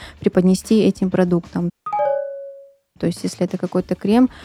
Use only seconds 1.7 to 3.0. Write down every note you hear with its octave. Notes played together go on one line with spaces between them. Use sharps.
D#6
G#5
D5
C#5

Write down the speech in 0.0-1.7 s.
преподнести этим продуктом.